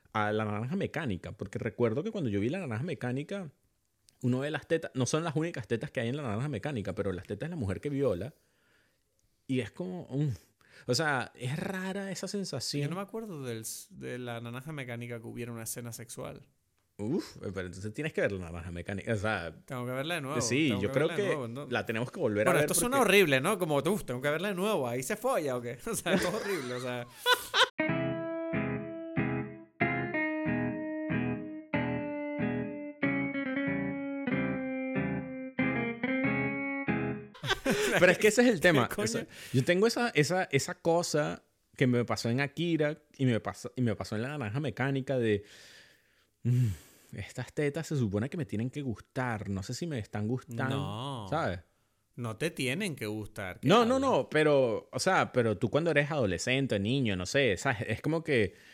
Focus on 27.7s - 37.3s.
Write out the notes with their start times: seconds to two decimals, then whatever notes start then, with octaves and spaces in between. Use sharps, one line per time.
27.80 D#4
27.88 E2 C3 E3 G#3 E4
28.53 E2 C3 E3 G#3
29.17 E2 C3 E3 G#3
29.81 E2 C3 E3 G#3 F4
30.14 D#4
30.46 E2 B2 G#3
31.10 E2 B2 G#3
31.74 E2 B2 G#3 D4
32.39 E2 B2 G#3
33.03 E2 C#3 E3 G3 C#4
33.34 C#4
33.46 C4
33.56 C#4
33.67 E2 C#3 G3
34.27 B3
34.31 E2 C#3 E3 G3 C4
34.95 E2 C#3 G3
35.59 E2 C3 E3 G#3 C4
35.76 A#3
36.03 B3
36.08 C4
36.23 E2 C3 G#3 C#4
36.88 E2 C3 E3 G#3